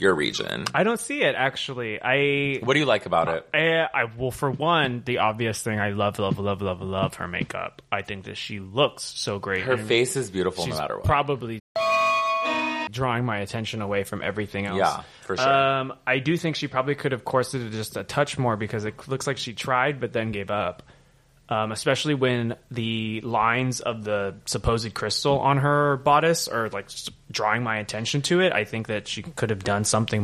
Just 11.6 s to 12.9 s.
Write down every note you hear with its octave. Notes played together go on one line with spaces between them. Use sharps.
E5 C#6 D#6
B3 D#4